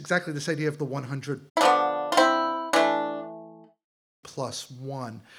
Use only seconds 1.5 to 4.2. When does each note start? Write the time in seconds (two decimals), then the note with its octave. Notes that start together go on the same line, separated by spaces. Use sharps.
1.57 E4
1.61 D3 F3 B3 D4
2.12 F4
2.17 C4 E4
2.73 E3 A3 D4